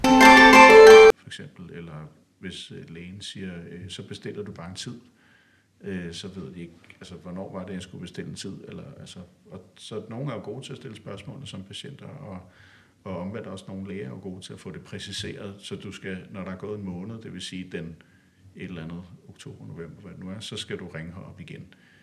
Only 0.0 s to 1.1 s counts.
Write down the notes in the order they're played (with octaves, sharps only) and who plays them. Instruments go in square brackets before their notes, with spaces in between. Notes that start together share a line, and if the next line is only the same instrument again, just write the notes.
[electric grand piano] C4 [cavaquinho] A4
[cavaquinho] C5 A5 D6
A4
C5 A5 D6
[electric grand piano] A4 [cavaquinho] D5
[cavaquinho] G5 D6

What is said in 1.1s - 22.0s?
for eksempel, eller hvis øh, lægen siger, øh, så bestiller du bare en tid, øh, så ved de ikke, altså, hvornår var det, jeg skulle bestille en tid. Eller, altså, og, så nogle er jo gode til at stille spørgsmål som patienter, og, og omvendt også nogle læger er jo gode til at få det præciseret, så du skal, når der er gået en måned, det vil sige den et eller andet oktober, november, hvad det nu er, så skal du ringe herop igen,